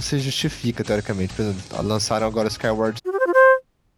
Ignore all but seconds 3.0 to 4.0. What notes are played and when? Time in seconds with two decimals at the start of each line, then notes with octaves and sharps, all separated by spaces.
3.05 F#4
3.12 G4
3.20 C5
3.27 F4
3.34 C5